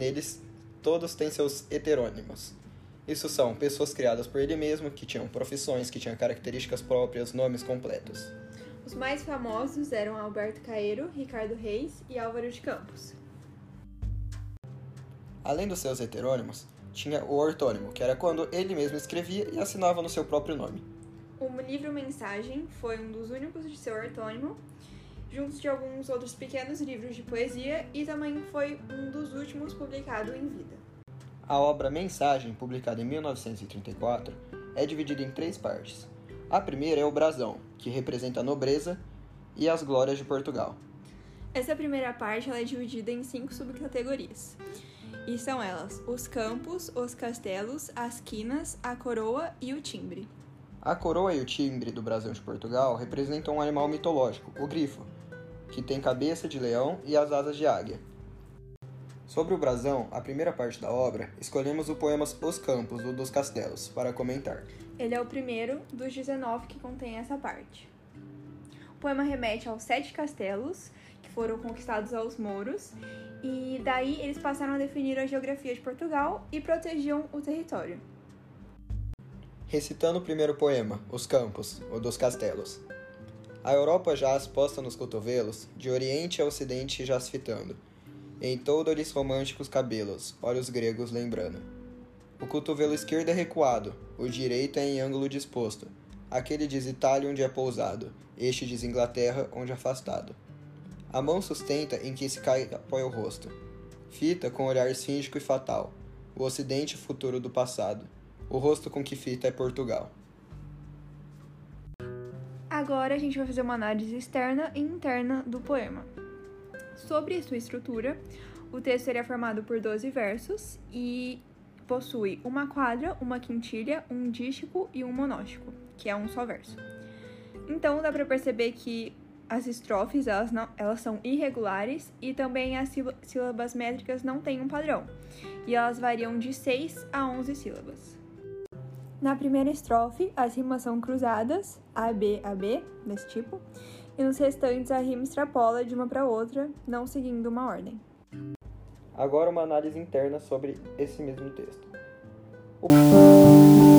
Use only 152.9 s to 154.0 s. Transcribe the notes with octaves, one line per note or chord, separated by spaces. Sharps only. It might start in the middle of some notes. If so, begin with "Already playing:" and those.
Already playing: D3
G3 D4
D3
G3 D4